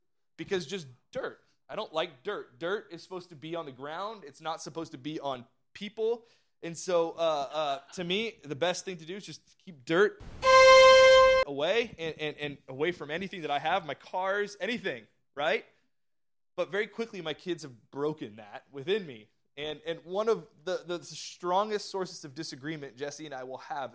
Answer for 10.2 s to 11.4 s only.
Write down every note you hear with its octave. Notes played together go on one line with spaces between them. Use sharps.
C5 C6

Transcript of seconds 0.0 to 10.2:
because just dirt. I don't like dirt. Dirt is supposed to be on the ground. It's not supposed to be on people. And so, uh, uh, to me, the best thing to do is just keep dirt